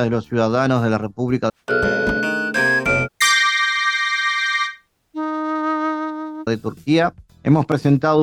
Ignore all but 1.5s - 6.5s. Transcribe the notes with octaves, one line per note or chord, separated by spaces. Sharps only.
B1 G#4 A4 F6 F#6
B1 F2 G#3
A3 D4
D#3
C3 A#3 C4 G6 G#6
F1 B1 A2 F6 D7
D6 G6 A#6 C7
D#4